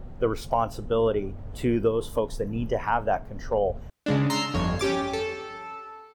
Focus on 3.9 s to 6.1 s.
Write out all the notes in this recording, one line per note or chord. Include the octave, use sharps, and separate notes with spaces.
C#3 G#3 D4
A#5 C6 E6 C7
G1 F2 C#5
C#4 G4 D6 A6
A4